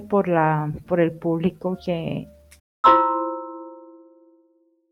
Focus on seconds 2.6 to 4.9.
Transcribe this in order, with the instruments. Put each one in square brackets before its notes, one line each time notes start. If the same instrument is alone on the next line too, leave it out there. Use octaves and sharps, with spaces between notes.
[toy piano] E4 F4 C5 A#5 C6 E6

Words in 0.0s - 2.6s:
por, la, por el público que